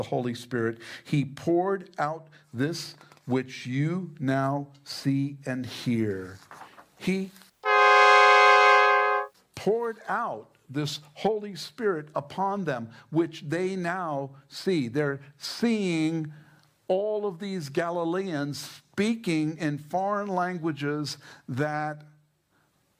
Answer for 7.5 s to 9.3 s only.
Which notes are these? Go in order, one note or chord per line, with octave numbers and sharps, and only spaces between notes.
G#4 C5 C#5 F#5